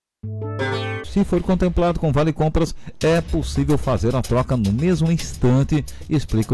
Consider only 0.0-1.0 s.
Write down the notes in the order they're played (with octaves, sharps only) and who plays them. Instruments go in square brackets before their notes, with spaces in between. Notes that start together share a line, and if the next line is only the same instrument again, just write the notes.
[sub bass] G#2 [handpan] A3
[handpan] D4 A4
[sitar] C3 [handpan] C4 G4 C5
[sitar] A3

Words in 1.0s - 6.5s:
Se for contemplado com Vale Compras, é possível fazer a troca no mesmo instante, explica